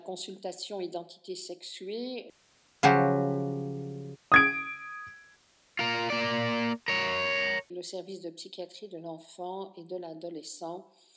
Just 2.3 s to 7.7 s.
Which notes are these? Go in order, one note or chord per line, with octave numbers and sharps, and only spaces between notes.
C#3 F3 F#3 F#4 G4
D#6 G#6 D7
F4 A#4
A#3 D5
A#4 C#5